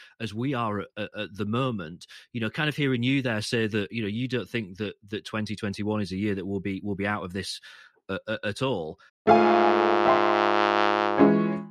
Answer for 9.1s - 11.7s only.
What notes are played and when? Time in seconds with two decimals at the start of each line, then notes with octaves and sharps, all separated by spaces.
9.27 G#2 A3 F4 F5 G#5
10.06 E5 G5 C6
11.18 E3 G#3 C#4